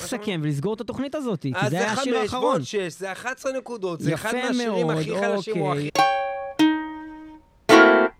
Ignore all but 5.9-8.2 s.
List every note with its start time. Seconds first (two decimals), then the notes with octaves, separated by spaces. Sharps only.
5.95 C#5 G5
6.59 D#4
7.69 A3 A#3 C4 E4 F#4 A#4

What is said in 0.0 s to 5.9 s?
לסכם ולסגור את התוכנית הזאת, כי אז זה היה השיר האחרון. ועוד שש, זה 11 נקודות, זה אחד מהשירים הכי חלשים, אוקיי.